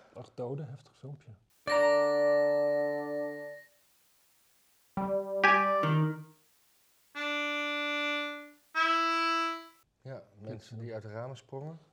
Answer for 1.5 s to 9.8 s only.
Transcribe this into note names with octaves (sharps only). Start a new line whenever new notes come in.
D3 D4 D5 A#5 A6 A#6
G3
G4 D5 G#5
D#3
D4
E4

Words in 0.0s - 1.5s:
Acht doden, heftig filmpje.